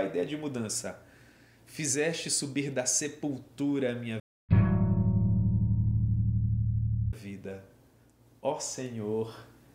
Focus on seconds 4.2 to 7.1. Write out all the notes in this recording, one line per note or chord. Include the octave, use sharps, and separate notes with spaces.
D1 G2 E3 F#3